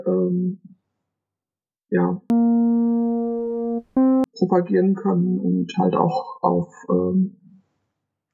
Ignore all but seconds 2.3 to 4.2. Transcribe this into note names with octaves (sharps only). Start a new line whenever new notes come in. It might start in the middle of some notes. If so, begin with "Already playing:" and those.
Already playing: A#3
C4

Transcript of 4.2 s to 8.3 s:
propagieren können und halt auch auf, ähm,